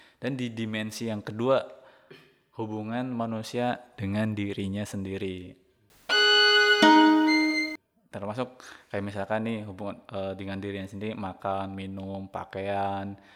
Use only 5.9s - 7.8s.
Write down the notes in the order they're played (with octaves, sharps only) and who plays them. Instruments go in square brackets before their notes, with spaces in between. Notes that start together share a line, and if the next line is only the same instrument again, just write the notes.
[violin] G#4 F#6
[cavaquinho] D#4
[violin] C7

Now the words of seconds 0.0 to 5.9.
Dan di dimensi yang kedua hubungan manusia dengan dirinya sendiri.